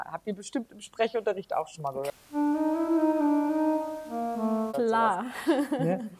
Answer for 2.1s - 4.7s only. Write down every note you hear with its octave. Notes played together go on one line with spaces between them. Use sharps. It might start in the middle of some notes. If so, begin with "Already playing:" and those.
D4
D#4
E4
E4
D#4
D#4
D4
D#4
A#3
A3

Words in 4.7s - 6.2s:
Klar. Ne?